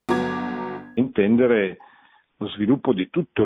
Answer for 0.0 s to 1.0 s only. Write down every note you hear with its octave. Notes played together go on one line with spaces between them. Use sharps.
G1 F#3 B3 A#5 D6 G#6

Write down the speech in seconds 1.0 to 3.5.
intendere lo sviluppo di tutto